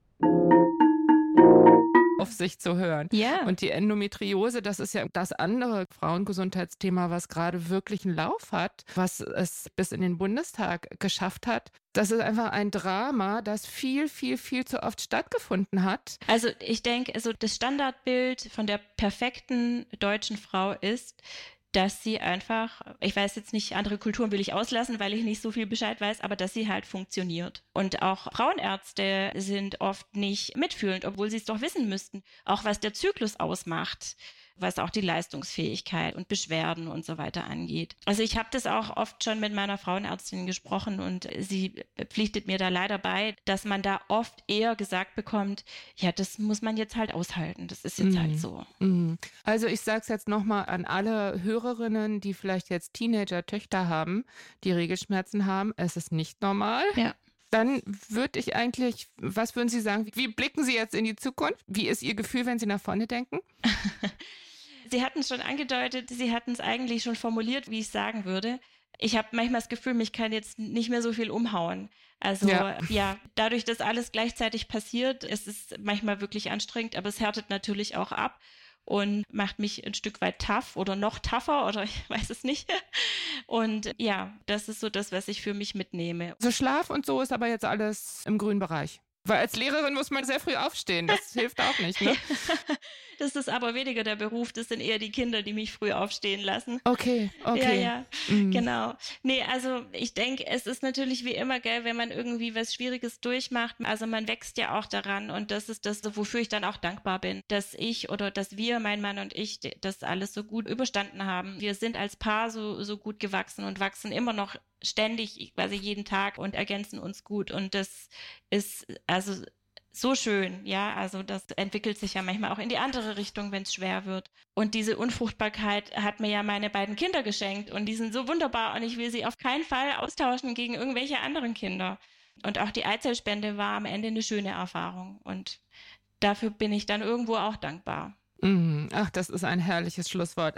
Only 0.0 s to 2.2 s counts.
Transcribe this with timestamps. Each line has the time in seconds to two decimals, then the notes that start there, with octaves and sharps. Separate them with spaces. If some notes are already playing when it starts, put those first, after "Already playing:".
0.22 E2 C#3 F3 D#4
0.51 E4
0.80 D#4
1.09 D#4
1.37 A#2 F3 A#3 D#4 E4 F#4
1.66 E4
1.95 F4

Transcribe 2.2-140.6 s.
auf sich zu hören. Ja. Und die Endometriose, das ist ja das andere Frauengesundheitsthema, was gerade wirklich einen Lauf hat, was es bis in den Bundestag geschafft hat. Das ist einfach ein Drama, das viel, viel, viel zu oft stattgefunden hat. Also ich denke, also das Standardbild von der perfekten deutschen Frau ist, dass sie einfach, ich weiß jetzt nicht, andere Kulturen will ich auslassen, weil ich nicht so viel Bescheid weiß, aber dass sie halt funktioniert. Und auch Frauenärzte sind oft nicht mitfühlend, obwohl sie es doch wissen müssten, auch was der Zyklus ausmacht. Was auch die Leistungsfähigkeit und Beschwerden und so weiter angeht. Also ich habe das auch oft schon mit meiner Frauenärztin gesprochen und sie pflichtet mir da leider bei, dass man da oft eher gesagt bekommt, ja, das muss man jetzt halt aushalten. Das ist jetzt halt mhm. halt so. Mhm. Also ich sage es jetzt nochmal an alle Hörerinnen, die vielleicht jetzt Teenager-Töchter haben, die Regelschmerzen haben. Es ist nicht normal. Ja dann würde ich eigentlich, was würden Sie sagen, wie blicken Sie jetzt in die Zukunft? Wie ist Ihr Gefühl, wenn Sie nach vorne denken? Sie hatten es schon angedeutet, Sie hatten es eigentlich schon formuliert, wie ich sagen würde. Ich habe manchmal das Gefühl, mich kann jetzt nicht mehr so viel umhauen. Also ja. ja, dadurch, dass alles gleichzeitig passiert, es ist manchmal wirklich anstrengend, aber es härtet natürlich auch ab und macht mich ein Stück weit tough oder noch tougher oder ich weiß es nicht. Und ja, das ist so das, was ich für mich mitnehme. So Schlaf und so ist aber jetzt alles im grünen Bereich. Weil als Lehrerin muss man sehr früh aufstehen. Das hilft auch nicht, ne? Das ist aber weniger der Beruf, das sind eher die Kinder, die mich früh aufstehen lassen. Okay, okay. Ja, ja, mhm. genau. Nee, also ich denke, es ist natürlich wie immer, gell, wenn man irgendwie was Schwieriges durchmacht, also man wächst ja auch daran und das ist das, wofür ich dann auch dankbar bin, dass ich oder dass wir, mein Mann und ich, das alles so gut überstanden haben. Wir sind als Paar so, so gut gewachsen und wachsen immer noch ständig, quasi jeden Tag und ergänzen uns gut und das ist also so schön, ja. Also das entwickelt sich ja manchmal auch in die andere Richtung, wenn es schwer wird. Und diese Unfruchtbarkeit hat mir ja meine beiden Kinder geschenkt und die sind so wunderbar und ich will sie auf keinen Fall austauschen gegen irgendwelche anderen Kinder. Und auch die Eizellspende war am Ende eine schöne Erfahrung und dafür bin ich dann irgendwo auch dankbar. Mhm. Ach, das ist ein herrliches Schlusswort.